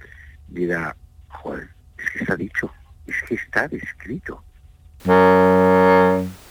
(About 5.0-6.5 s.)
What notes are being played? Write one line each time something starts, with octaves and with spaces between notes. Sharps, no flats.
F#2